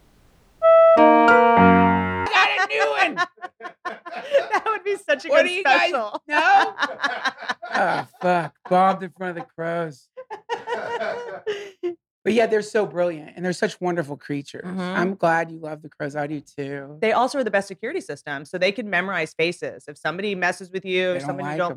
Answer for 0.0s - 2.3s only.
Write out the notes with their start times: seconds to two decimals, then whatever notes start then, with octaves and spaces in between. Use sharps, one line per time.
0.63 E5
0.97 A#3 D#4
1.28 B4 F6
1.57 F#2